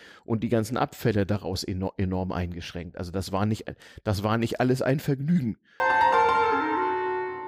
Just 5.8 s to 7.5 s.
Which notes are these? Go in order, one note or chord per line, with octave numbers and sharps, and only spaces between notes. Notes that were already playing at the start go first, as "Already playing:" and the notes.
Already playing: C5 F#5 A5 A#5 C6
A5
A#5
A#4 A5 C6
A#4
A5 C6
A#4
A4
C#4
D#4
F#4